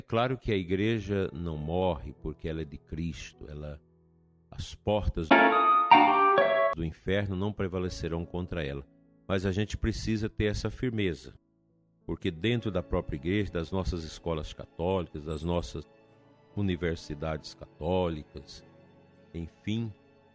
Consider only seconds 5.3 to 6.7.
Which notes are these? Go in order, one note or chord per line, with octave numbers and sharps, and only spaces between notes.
C#4 E4 F4 A4 A#4
D#6
D4 F#4 F5 G5 A#5
G4
C#5 E5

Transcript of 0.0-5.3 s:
claro que a igreja não morre porque ela é de Cristo, ela as portas